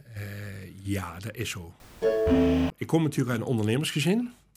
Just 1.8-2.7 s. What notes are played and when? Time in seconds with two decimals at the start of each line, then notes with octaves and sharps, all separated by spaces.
2.02 E4 A4 C#5
2.27 D#2 C4